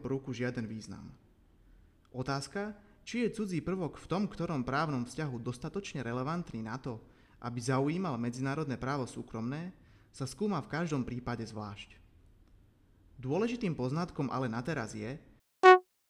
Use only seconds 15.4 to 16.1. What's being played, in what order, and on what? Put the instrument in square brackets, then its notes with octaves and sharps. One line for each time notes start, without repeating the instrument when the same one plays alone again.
[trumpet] F#4